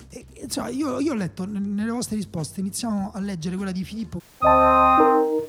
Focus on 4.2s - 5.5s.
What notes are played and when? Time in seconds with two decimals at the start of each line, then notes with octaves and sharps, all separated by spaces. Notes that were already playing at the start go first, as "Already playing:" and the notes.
4.42 D2 C4 D#5 A5 D#6
4.98 D#4 A#4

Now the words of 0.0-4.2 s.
e- insomma, io, io ho letto nelle vostre risposte, iniziamo a leggere quella di Filippo